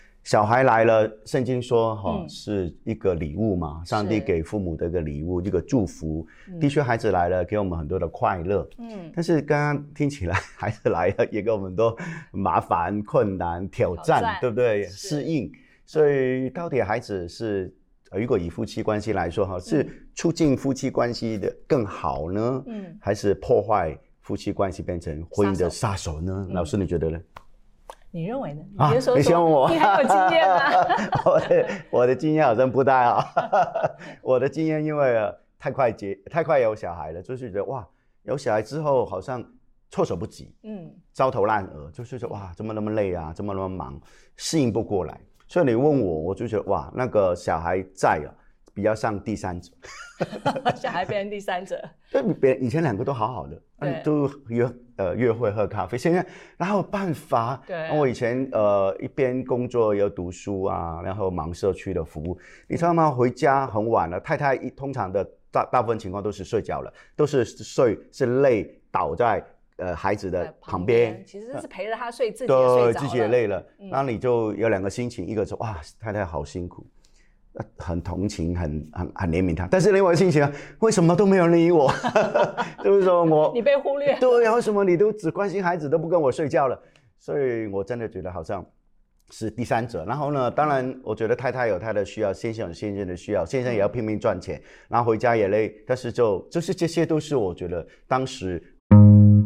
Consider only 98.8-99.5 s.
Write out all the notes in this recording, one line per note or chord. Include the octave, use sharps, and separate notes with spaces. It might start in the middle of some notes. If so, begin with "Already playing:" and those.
G#2